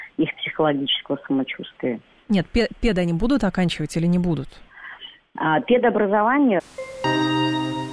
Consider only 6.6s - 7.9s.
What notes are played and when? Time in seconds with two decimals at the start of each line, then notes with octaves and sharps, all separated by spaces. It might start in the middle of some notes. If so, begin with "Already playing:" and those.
6.78 C5
7.04 C3 D#4 G4 A#5